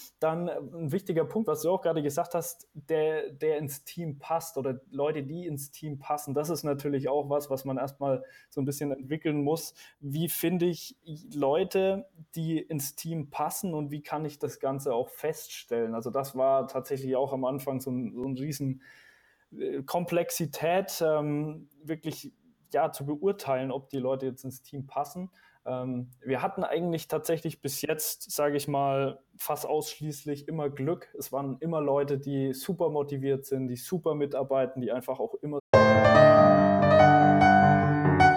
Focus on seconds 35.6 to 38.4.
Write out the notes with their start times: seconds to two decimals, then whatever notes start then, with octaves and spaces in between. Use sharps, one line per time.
35.73 A2 C5
35.95 A2
36.05 D5
36.15 D3 D#5
36.37 G2
36.58 G2
36.79 D3 D5
36.91 D#5
36.99 D3 F#5
37.21 G2
37.41 G2 F#5
37.62 D3
37.83 D3
38.05 F#2
38.20 F#5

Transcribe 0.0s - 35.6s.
Dann äh, ein wichtiger Punkt, was du auch gerade gesagt hast, der, der ins Team passt oder Leute, die ins Team passen, das ist natürlich auch was, was man erstmal so ein bisschen entwickeln muss. Wie finde ich Leute, die ins Team passen und wie kann ich das Ganze auch feststellen? Also das war tatsächlich auch am Anfang so ein, so ein riesen äh, Komplexität, ähm, wirklich ja zu beurteilen, ob die Leute jetzt ins Team passen. Ähm, wir hatten eigentlich tatsächlich bis jetzt, sage ich mal, fast ausschließlich immer Glück. Es waren immer Leute, die super motiviert sind, die super mitarbeiten, die einfach auch immer